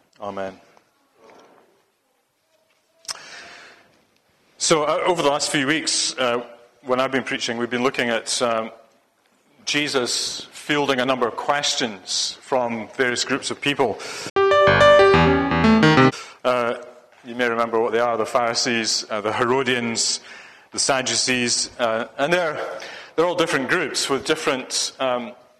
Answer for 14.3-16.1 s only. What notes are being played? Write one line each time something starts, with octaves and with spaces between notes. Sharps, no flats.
G4
D5
G1
D5
G4
E2
C#4
E2
A3
D#3
C3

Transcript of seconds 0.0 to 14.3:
Amen. So, uh, over the last few weeks, uh, when I've been preaching, we've been looking at um, Jesus fielding a number of questions from various groups of people.